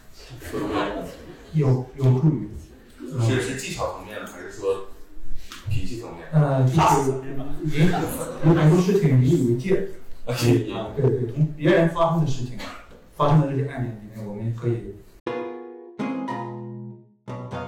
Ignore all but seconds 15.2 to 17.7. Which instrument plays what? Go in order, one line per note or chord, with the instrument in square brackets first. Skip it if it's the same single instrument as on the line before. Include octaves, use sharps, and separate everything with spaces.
[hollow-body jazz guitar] B3 F4 F#4 G#4 A#4 B4
E3 G#3 A#3 C4 C#4 G#4
B2 G#3 F4 A#5 B5
B1 B2
F2 B2 F#3 B3 D#5 F5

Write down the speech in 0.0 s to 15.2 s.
会不会有有助于，是是技巧层面的，还是说脾气层面？呃，就是引有很多事情引以为戒。啊，对对，从别人发生的事情，发生的这些案件里面，我们可以